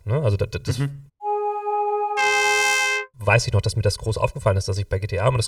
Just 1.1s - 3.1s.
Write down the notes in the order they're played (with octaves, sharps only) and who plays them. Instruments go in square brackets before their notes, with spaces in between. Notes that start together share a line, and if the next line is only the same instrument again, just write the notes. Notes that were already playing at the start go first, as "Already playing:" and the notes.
[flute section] G#4 G#5
[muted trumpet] C5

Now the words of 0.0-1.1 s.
Ne? Also da, da- das Mhm.